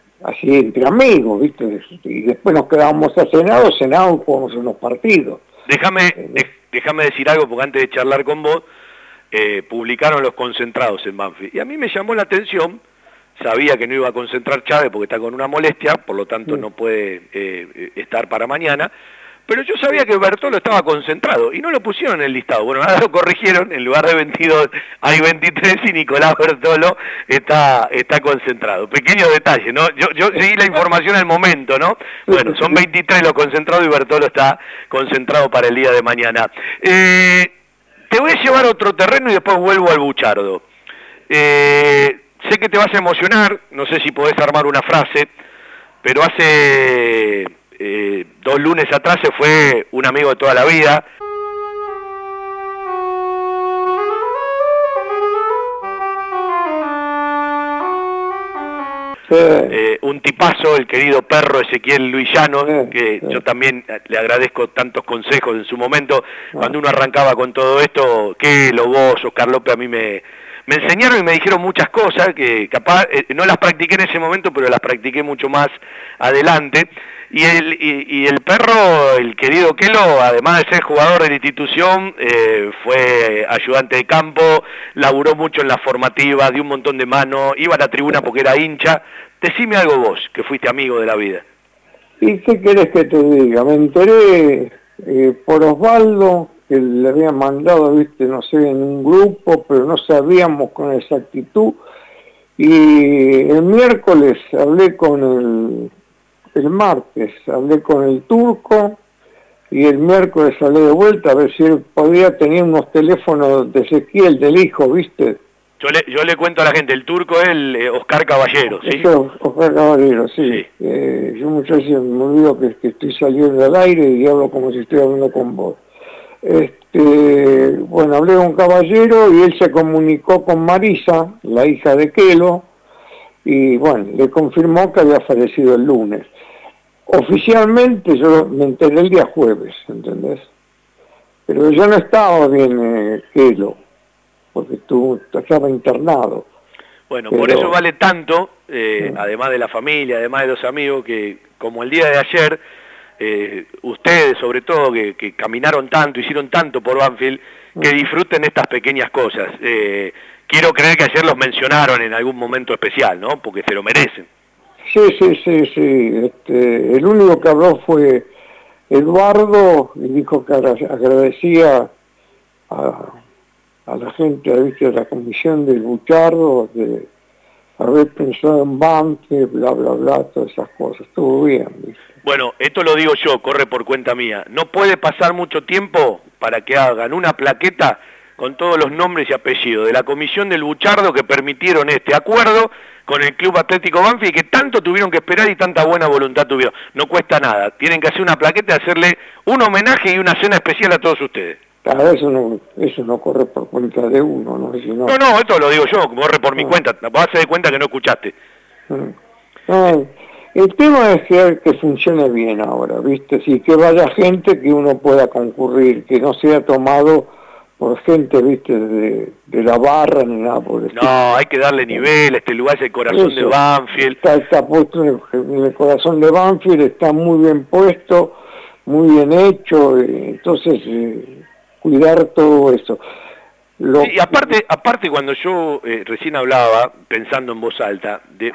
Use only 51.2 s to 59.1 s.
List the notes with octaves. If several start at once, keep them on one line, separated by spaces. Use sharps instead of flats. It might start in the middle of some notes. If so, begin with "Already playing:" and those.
Already playing: G#4
G4
F#4
F#4
G#4
A4
B4
C#5
D5
C#5
G4
G#4
G#4
A4
B4
G4
G4
G4
F#4
F4
D#4
D4
F#4
G4
D4
C#4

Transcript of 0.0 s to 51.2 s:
así entre amigos, viste, y después nos quedábamos a cenar, cenábamos, jugábamos unos partidos. Déjame, de- déjame decir algo, porque antes de charlar con vos, eh, publicaron los concentrados en Banfield. Y a mí me llamó la atención, sabía que no iba a concentrar Chávez porque está con una molestia, por lo tanto no puede eh, eh, estar para mañana, pero yo sabía que Bertolo estaba concentrado y no lo pusieron en el listado. Bueno, ahora lo corrigieron, en lugar de 22 hay 23 y Nicolás Bertolo está, está concentrado. Pequeño detalle, ¿no? Yo, yo seguí la información al momento, ¿no? Bueno, son 23 los concentrados y Bertolo está concentrado para el día de mañana. Eh, te voy a llevar otro terreno y después vuelvo al Buchardo. Eh, sé que te vas a emocionar, no sé si podés armar una frase, pero hace eh, dos lunes atrás se fue un amigo de toda la vida,